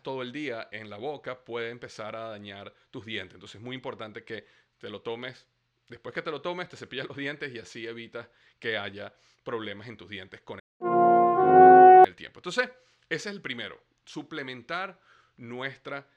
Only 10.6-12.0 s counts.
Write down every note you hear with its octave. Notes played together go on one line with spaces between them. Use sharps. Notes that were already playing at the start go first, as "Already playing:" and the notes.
C#3 F3 A#3 F4
F2 D#3 G#3 C4 F#4